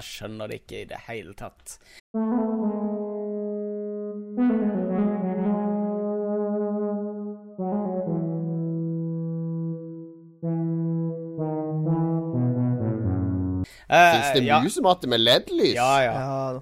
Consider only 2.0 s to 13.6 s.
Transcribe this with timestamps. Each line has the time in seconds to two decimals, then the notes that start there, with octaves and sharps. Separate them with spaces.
2.14 A3
2.32 B3
2.38 A3
2.62 G#3
4.37 B3
4.49 A3
4.62 G#3
4.75 F#3
4.89 F#3
4.98 G#3
5.22 F#3
5.37 F#3
5.46 G#3
7.58 F#3
7.72 G#3
7.85 F#3
8.06 E3
10.42 E3
11.38 D#3
11.85 E3
12.33 B2
12.56 B2
12.79 A2
13.04 F#2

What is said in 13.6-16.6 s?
Eh, Fins det ja, musematte med LED-lys? Ja, ja. Ja.